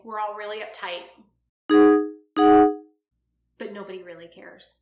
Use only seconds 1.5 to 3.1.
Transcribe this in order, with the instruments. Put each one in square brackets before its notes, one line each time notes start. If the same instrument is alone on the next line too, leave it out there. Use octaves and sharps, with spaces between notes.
[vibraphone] D#4 G#4 F#5
D#4 G#4 F#5